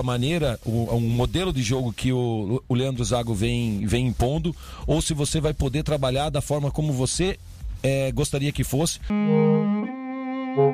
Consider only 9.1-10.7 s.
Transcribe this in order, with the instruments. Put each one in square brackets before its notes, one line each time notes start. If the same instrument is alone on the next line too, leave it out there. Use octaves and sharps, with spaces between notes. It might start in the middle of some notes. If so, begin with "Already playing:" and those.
Already playing: [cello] G#3
[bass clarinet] D#3
[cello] C4
[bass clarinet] C#3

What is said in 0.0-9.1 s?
a maneira, o, um modelo de jogo que o, o Leandro Zago vem vem impondo, ou se você vai poder trabalhar da forma como você eh, gostaria que fosse,